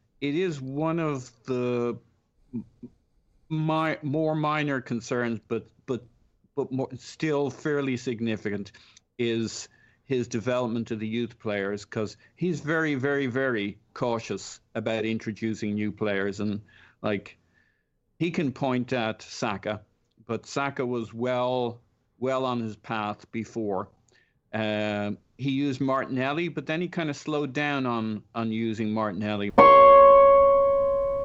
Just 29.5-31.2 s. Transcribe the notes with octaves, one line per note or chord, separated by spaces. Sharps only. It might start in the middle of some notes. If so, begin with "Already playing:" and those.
C#5 C6 C#6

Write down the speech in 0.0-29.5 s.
it is one of the my more minor concerns, but but but more, still fairly significant, is his development of the youth players because he's very, very, very cautious about introducing new players. And like he can point at Saka, but Saka was well, well on his path before. Um, he used Martinelli, but then he kind of slowed down on on using Martinelli.